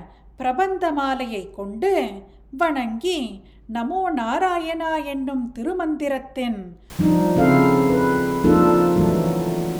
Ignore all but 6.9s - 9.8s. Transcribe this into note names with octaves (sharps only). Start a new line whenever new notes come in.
F3 G3 D4 D#4
C#3 C4 E4 A4 F5
B4
F3 A#3 D4 D#4 F4 A4
E3 F#3 A3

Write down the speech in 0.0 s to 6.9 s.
பிரபந்த மாலையை கொண்டு வணங்கி நமோ நாராயணா என்னும் திருமந்திரத்தின்